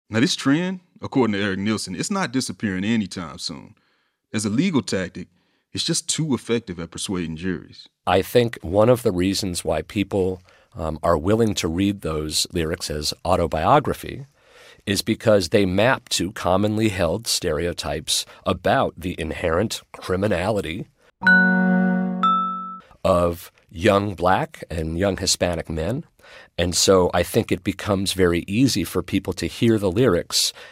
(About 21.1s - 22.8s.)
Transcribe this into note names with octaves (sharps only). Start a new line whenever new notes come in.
F#3 A#3 A#5 F#6
E6